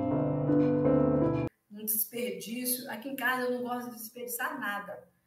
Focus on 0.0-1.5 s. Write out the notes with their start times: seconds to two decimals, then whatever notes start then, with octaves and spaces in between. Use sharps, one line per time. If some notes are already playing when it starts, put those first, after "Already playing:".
Already playing: B1 G2 C4
0.11 G1
0.47 D3 B3
0.84 D2 C4
1.22 B2 E4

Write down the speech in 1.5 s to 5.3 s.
um desperdício. Aqui em casa eu não gosto de desperdiçar nada.